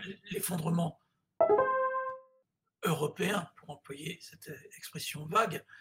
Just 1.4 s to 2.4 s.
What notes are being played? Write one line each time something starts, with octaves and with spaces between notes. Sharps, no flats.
E5
G#4
C5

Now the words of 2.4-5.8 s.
européen, pour employer cette expression vague,